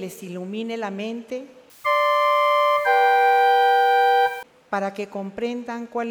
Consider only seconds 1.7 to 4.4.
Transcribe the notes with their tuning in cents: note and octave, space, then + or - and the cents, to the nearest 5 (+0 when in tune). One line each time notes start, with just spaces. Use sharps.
D5 +0 C6 -5
B4 -35 G5 +0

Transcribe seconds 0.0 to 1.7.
les ilumine la mente